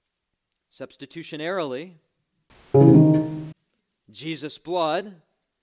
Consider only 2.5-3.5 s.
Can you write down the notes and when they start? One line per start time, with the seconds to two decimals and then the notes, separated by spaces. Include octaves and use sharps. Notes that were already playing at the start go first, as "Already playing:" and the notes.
2.74 C#3
2.81 E3
2.87 C3
2.94 D#3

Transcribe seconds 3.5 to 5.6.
Jesus' blood